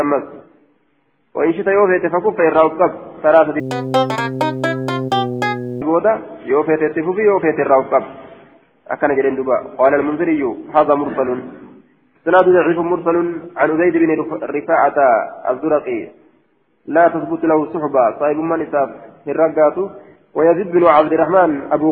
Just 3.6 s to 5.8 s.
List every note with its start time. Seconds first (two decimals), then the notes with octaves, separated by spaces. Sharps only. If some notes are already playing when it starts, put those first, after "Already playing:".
Already playing: C3
3.71 B3
3.94 C4
4.10 A3
4.18 C3 A#3
4.41 D#4
4.64 E4
4.88 F4
5.12 B2 G4
5.42 G#4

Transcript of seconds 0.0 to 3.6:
أمس. وإن شئت يوفيت فكف الراوكب ثلاثة